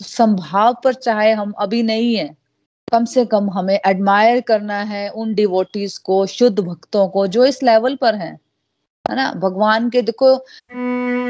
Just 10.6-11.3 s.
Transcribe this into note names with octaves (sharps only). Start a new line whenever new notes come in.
B3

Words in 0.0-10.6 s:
संभाव पर चाहे हम अभी नहीं है कम से कम हमें एडमायर करना है उन डिवोटीज को शुद्ध भक्तों को जो इस लेवल पर हैं है ना? भगवान के देखो